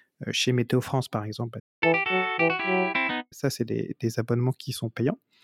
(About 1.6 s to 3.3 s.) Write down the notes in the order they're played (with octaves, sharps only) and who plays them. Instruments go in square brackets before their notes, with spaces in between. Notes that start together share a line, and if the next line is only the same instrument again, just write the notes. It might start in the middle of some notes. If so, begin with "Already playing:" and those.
[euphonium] E3 [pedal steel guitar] A4
[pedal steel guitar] G4
F#4 A4
[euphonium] F#3
[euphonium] E3 [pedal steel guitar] G4
[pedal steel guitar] F#4
E4 G4
[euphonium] F#3
[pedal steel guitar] C4 E4
B3 D#4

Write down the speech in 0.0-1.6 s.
chez Météo France par exemple.